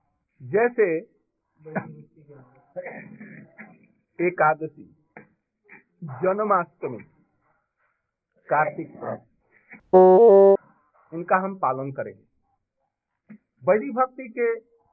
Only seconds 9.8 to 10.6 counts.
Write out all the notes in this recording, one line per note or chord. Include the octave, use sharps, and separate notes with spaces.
F#3
A#3
G3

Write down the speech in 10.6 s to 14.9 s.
इनका हम पालन करेंगे। वैदिक भक्ति के